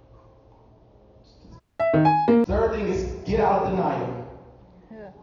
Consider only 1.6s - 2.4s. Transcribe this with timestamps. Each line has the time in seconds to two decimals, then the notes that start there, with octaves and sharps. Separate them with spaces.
1.80 E5
1.94 D#3
2.05 G#5
2.28 A#3